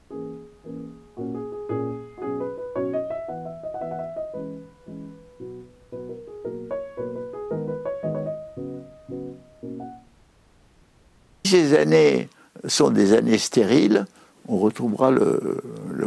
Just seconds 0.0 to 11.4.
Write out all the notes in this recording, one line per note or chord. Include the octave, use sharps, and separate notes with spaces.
E3 A#3 C#4 G#4
E3 A#3 C#4
A#2 A#3 C#4 F#4
G#4
G#4
A#2 A#3 C#4 G#4
F#4
B2 F#3 C#4 G#4
B4
B4
B2 F#3 C#4 C#5
D#5
E5
E3 B3 F#5
E5
D#5
F#5
E3 B3 E5
F#5
E5
D#5
E3 G#3 C#4 B4
E3 G#3 C#4
B2 F#3 B3
B2 F#3 B3 B4
A#4
G#4
B2 F#3 A#3 A#4
C#5
B2 F#3 A#3 B4
B4
G#4
D#3 G#3 B3 A#4
B4
C#5
D#3 G#3 B3 D#5
C#5
D#5
C#3 F#3 B3
C#3 F#3 B3
B2 A#3 C#4
F#5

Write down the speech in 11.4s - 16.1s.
ces années sont des années stériles, on retrouvera le, le